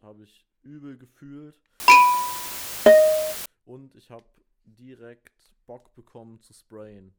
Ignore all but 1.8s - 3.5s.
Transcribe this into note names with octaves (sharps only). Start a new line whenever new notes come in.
B5 D7 D#7
D#5